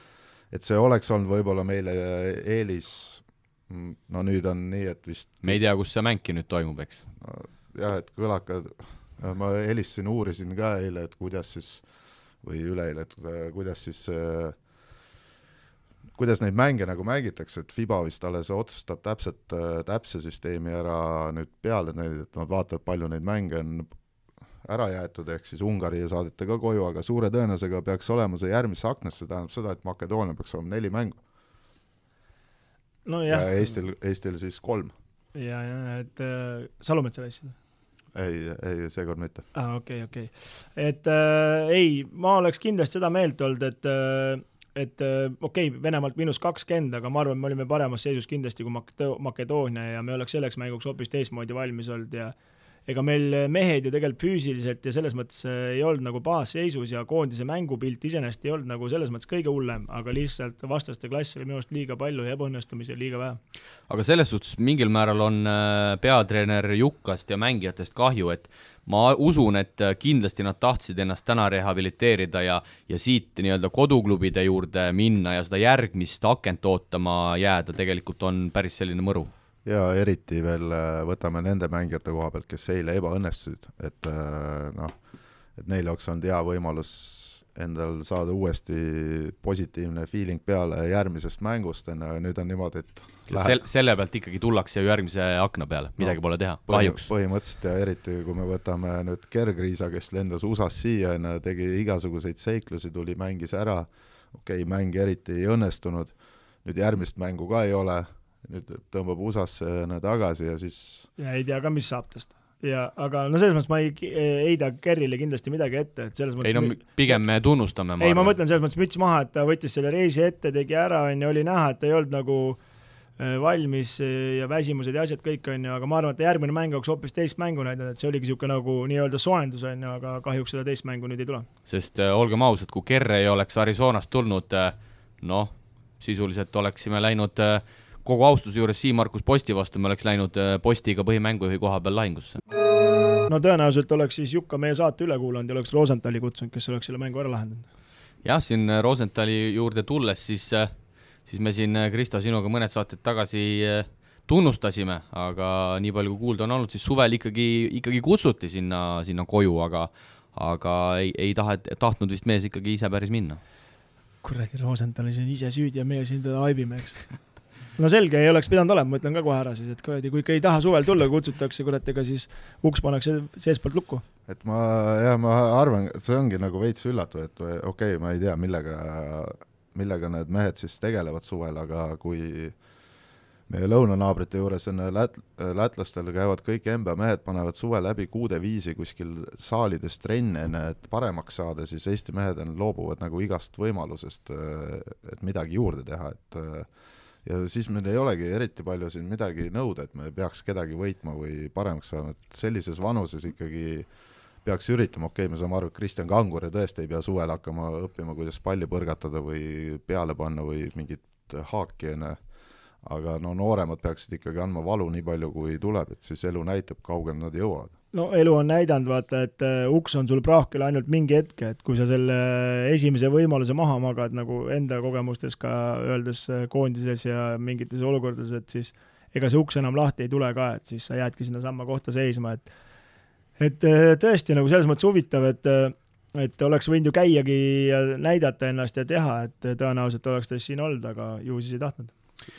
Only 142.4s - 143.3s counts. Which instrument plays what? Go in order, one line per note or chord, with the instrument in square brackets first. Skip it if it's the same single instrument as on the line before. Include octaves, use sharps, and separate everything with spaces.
[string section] A2 G#3 D#6 [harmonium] A3 [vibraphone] G#4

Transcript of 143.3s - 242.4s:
no tõenäoliselt oleks siis Jukka meie saate üle kuulanud ja oleks Rosenthali kutsunud, kes oleks selle mängu ära lahendanud. jah, siin äh, Rosenthali juurde tulles, siis, äh, siis me siin, Kristo, sinuga mõned saated tagasi tunnustasime, aga nii palju, kui kuulda on olnud, siis suvel ikkagi, ikkagi kutsuti sinna, sinna koju, aga aga ei, ei taha, tahtnud vist mees ikkagi ise päris minna. kuradi Rosenthal on siin ise süüdi ja meie siin teda haibime, eks no selge, ei oleks pidanud olema, ma ütlen ka kohe ära siis, et kuradi, kui ikka ei taha suvel tulla, kutsutakse, kurat, ega siis uks pannakse seestpoolt lukku. et ma, jah, ma arvan, see ongi nagu veits üllatav, et okei okay,, ma ei tea, millega, millega need mehed siis tegelevad suvel, aga kui meie lõunanaabrite juures on lät-, lätlastel käivad kõik NBA mehed, panevad suve läbi kuude viisi kuskil saalides trenne, enne et paremaks saada, siis Eesti mehed on, loobuvad nagu igast võimalusest, et midagi juurde teha, et ja siis meil ei olegi eriti palju siin midagi nõuda, et me peaks kedagi võitma või paremaks saama, et sellises vanuses ikkagi peaks üritama, okei okay,, me saame aru, et Kristjan Kangur tõesti ei pea suvel hakkama õppima, kuidas palli põrgatada või peale panna või mingit haaki, ju, aga no nooremad peaksid ikkagi andma valu nii palju, kui tuleb, et siis elu näitab, kaugele nad jõuavad no elu on näidanud, vaata, et uh, uks on sul praakil ainult mingi hetk, et kui sa selle esimese võimaluse maha magad, nagu enda kogemustes ka öeldes uh, koondises ja mingites olukordades, et siis ega see uks enam lahti ei tule ka, et siis sa jäädki sinnasamma kohta seisma, et et tõesti nagu selles mõttes huvitav, et et oleks võinud ju käiagi ja näidata ennast ja teha, et tõenäoliselt oleks ta siin olnud, aga ju siis ei tahtnud